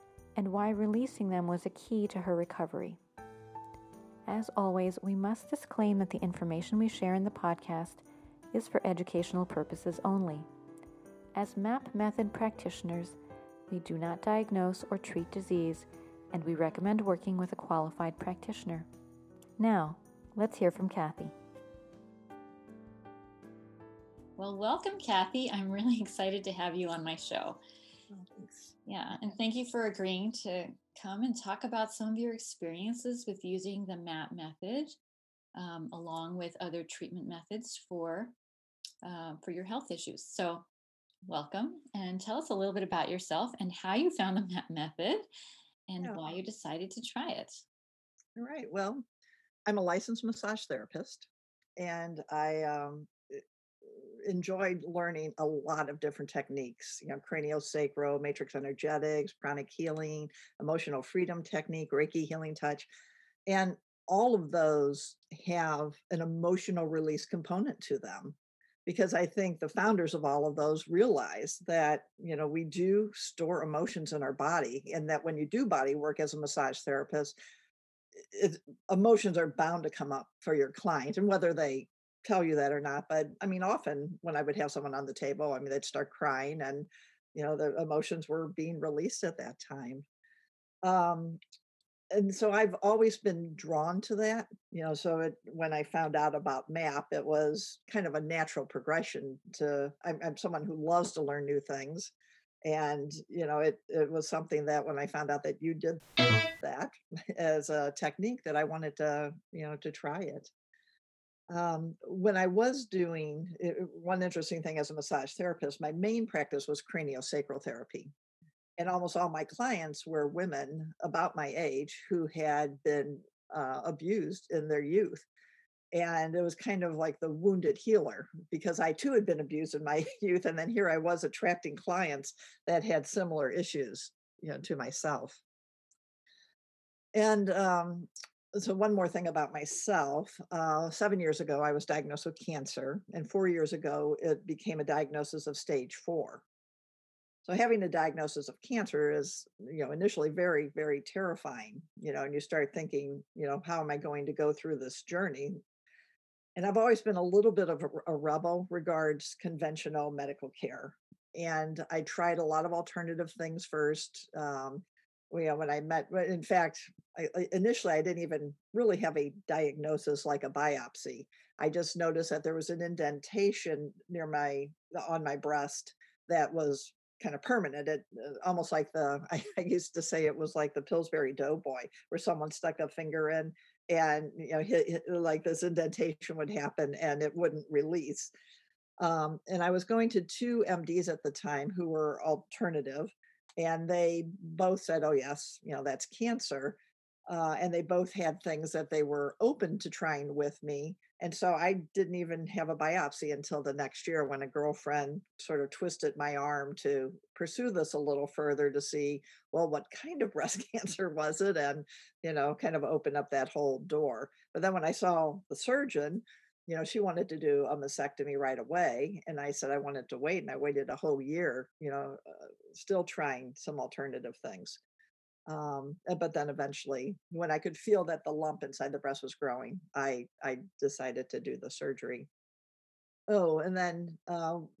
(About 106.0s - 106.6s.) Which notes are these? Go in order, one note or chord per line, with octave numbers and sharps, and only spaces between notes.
B2 E4
A2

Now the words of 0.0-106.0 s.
and why releasing them was a key to her recovery. As always, we must disclaim that the information we share in the podcast is for educational purposes only. As MAP method practitioners, we do not diagnose or treat disease, and we recommend working with a qualified practitioner. Now, let's hear from Kathy. Well, welcome, Kathy. I'm really excited to have you on my show. Oh, thanks. Yeah, and thank you for agreeing to come and talk about some of your experiences with using the MAP method, um, along with other treatment methods for uh, for your health issues. So, welcome, and tell us a little bit about yourself and how you found the MAP method, and why you decided to try it. All right. Well, I'm a licensed massage therapist, and I um, enjoyed learning a lot of different techniques, you know, craniosacral, matrix energetics, pranic healing, emotional freedom technique, Reiki healing touch. And all of those have an emotional release component to them because I think the founders of all of those realize that, you know, we do store emotions in our body and that when you do body work as a massage therapist, it, emotions are bound to come up for your client and whether they tell you that or not but i mean often when i would have someone on the table i mean they'd start crying and you know the emotions were being released at that time. Um and so i've always been drawn to that you know so it, when i found out about map it was kind of a natural progression to i'm, I'm someone who loves to learn new things. And you know it, it was something that when i found out that you did